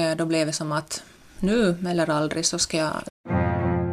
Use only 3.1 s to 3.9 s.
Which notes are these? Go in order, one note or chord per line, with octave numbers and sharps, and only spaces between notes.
F2 G#2 B2 F3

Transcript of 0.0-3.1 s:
eh, då blev det som att nu eller aldrig så ska jag